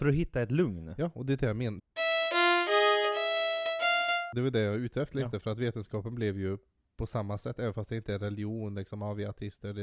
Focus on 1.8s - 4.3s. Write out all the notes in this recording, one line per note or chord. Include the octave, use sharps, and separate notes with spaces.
E5
F4
G#4 D#5
E5
F5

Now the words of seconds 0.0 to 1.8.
För att hitta ett lugn. Ja, och det är det jag menar.